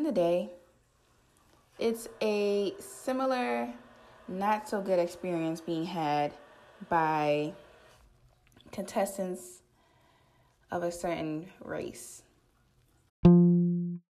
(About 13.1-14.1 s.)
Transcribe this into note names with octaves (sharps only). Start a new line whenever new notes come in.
F3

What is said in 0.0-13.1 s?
of the day, it's a similar, not so good experience being had by contestants of a certain race.